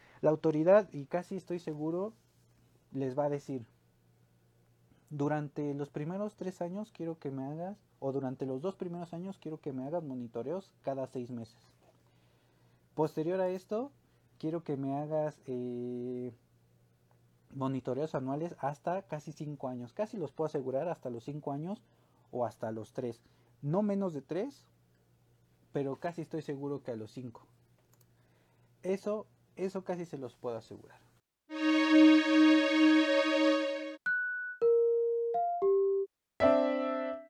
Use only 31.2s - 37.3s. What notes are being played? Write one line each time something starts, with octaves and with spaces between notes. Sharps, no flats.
D#4 C#5
F#6
A#4
F5
G4
C4 D4 E5